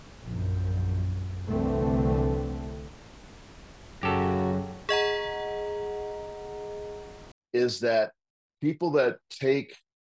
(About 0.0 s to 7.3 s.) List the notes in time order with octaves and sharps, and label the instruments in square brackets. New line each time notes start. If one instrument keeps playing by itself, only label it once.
[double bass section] A#1 F#2
C2 D3 E3 A3 C4
[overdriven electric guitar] F#2 [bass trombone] C#3 [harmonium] F#4 [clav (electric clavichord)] G4 A4
[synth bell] G#4 D#5 F#5 A#5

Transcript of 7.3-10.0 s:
is that people that take